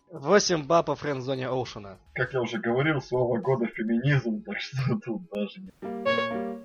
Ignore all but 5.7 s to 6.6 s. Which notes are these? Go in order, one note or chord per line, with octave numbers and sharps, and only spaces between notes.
G3 A#3
A#2 C#5
G3 A#3